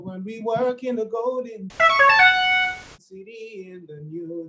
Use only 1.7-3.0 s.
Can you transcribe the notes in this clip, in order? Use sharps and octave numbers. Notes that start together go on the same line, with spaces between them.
E5
C#6
C#5
A5
F#5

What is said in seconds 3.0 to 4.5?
city in the New